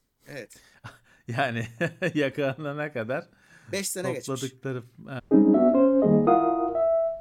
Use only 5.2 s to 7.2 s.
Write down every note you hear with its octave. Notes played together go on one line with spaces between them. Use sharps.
G3 G#3 C4 C#4 D#4 G#4
B3 D4 F#4 E5
C#4 C5
D#3 G3 A#3 G#4 D#5
E4 F4 A#4 F5 F#5 D#6
E5